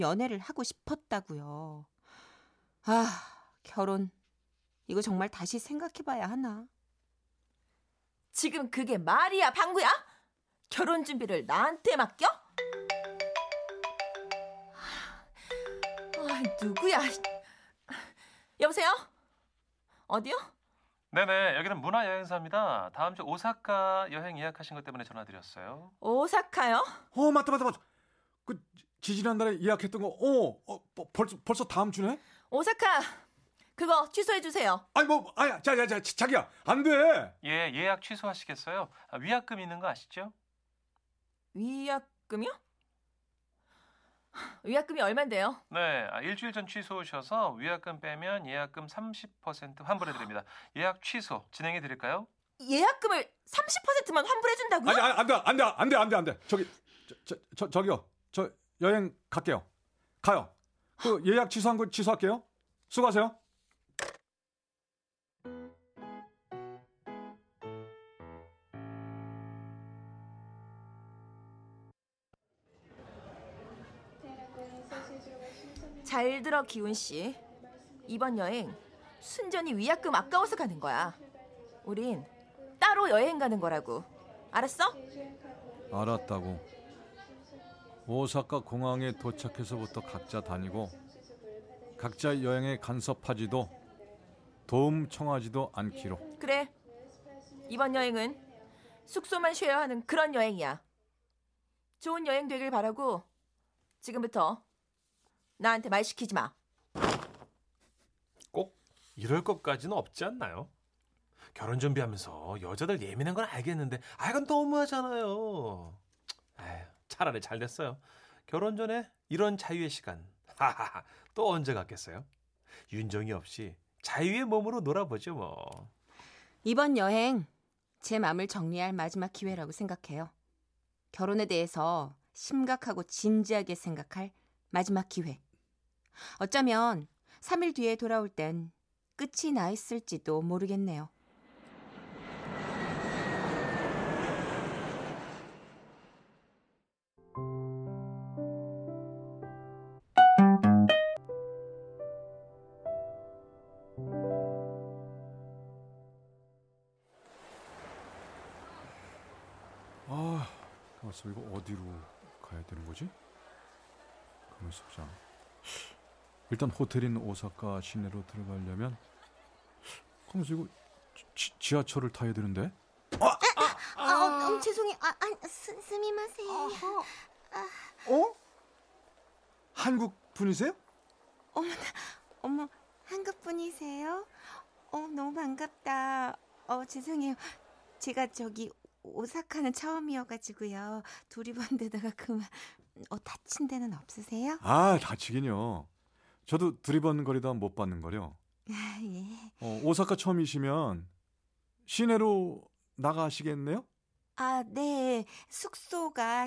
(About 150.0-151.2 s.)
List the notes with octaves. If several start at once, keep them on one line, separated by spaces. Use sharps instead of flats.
F#5
G3
G#2
D#5